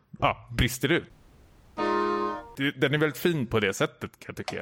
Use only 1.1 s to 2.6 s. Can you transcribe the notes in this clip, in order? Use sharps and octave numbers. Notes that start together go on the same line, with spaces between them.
A#2 G#3 D#4 F4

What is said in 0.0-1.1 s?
ja, brister ut.